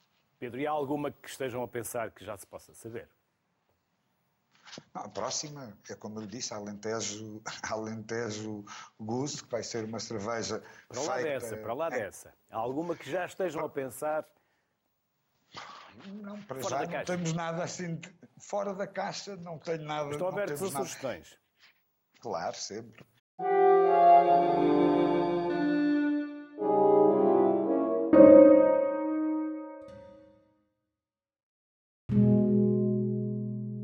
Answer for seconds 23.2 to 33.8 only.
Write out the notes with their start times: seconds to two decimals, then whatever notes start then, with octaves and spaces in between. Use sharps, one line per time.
23.40 F3 G4 F#5
23.83 G#4 C#5 F5
24.28 C2 D3
25.50 D4
26.59 C#3 G3 D#4 G#4
27.07 G#2 C3 G3 E4 F4
27.63 A#3 C#4 E4
28.13 D#4 C5 C#5
32.09 B2 G#3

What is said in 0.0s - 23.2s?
Pedro, e há alguma que estejam a pensar que já se possa saber? Não, a próxima é como eu disse, a Alentejo, Alentejo Goose, que vai ser uma cerveja. Para lá feita... dessa, para lá é... dessa. Há alguma que já estejam a pensar? Não, para fora já não temos nada assim. De... Fora da caixa, não tenho nada. Estão abertos a sugestões. Claro, sempre.